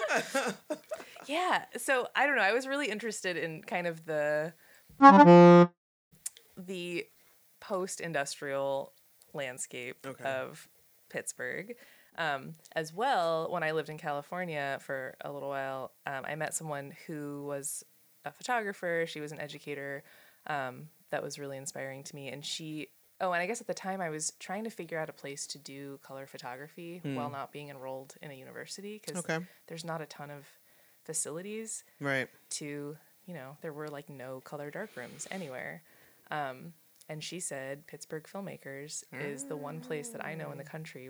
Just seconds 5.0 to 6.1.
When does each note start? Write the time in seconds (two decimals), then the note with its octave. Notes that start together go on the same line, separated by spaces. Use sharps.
5.02 C#4
5.10 G3
5.17 D4
5.25 F3